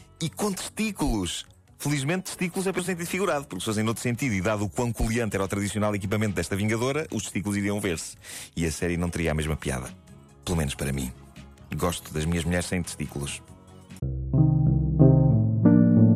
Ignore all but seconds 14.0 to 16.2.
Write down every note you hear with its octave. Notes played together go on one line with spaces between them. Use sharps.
C2
C3 D#3
C2
C3 D#3
A2
F3 A#3 D4
A2